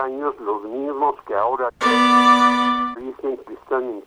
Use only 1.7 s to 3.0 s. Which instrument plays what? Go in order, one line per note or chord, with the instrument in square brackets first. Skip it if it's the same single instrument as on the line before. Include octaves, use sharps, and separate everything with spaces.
[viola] B3 D5